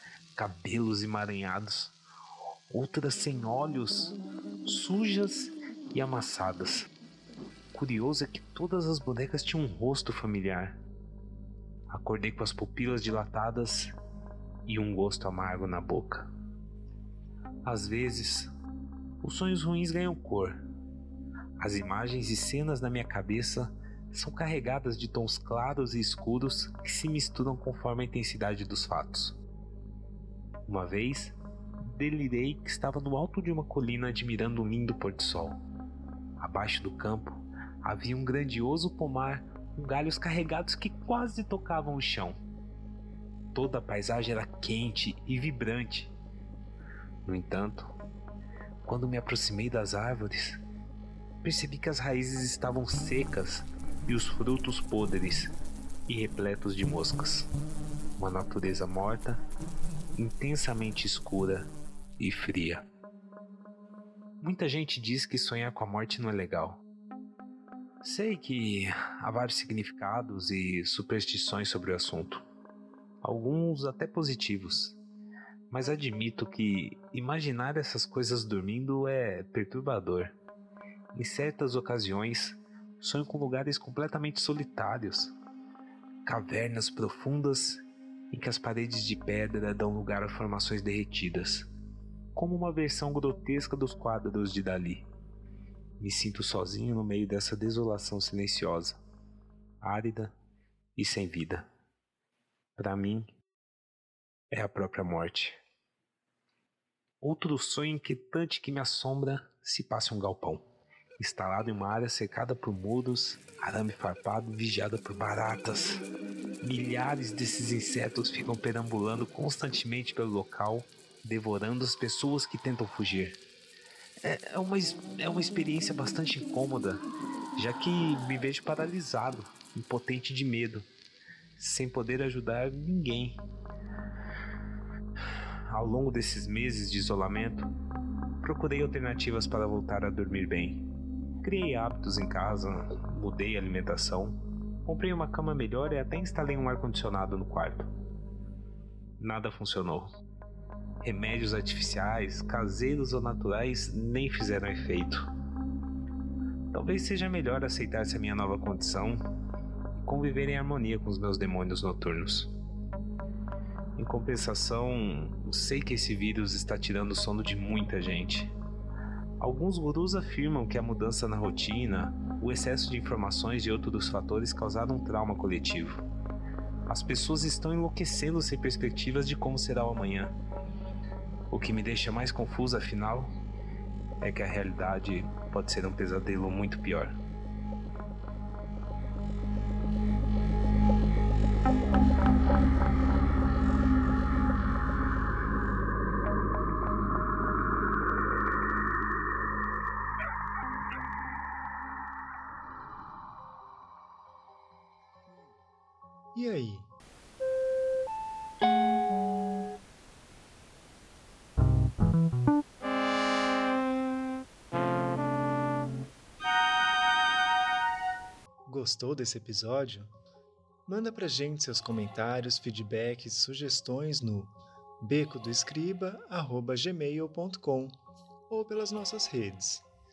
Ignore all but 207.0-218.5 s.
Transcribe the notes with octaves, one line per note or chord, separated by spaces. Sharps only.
C5
A5
A3 G#4 F#5
G3
C2 G#2 C3
F1 G#2 E3
E3
B2
D4
G#3 C4 D5
C3 F3 A3 C#4
D4
F#5 A#5 D#6 G6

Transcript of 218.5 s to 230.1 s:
gostou desse episódio? Manda pra gente seus comentários, feedbacks sugestões no becodoescriba@gmail.com ou pelas nossas redes: